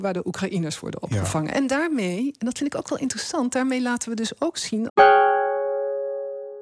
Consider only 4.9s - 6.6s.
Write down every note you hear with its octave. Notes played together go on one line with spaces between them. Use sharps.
G#4 C#5 G5 F6 F#6